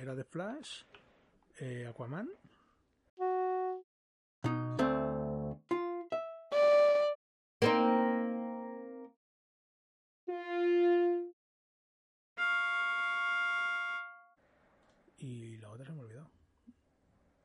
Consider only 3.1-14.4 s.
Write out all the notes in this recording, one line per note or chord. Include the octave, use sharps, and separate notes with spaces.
F#4
B2 D#4
D2 A3 C4
F4
E5
D5
A#3 C4 D#4
F4
F5 C#6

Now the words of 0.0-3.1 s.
Era de Flash, eh, Aquaman.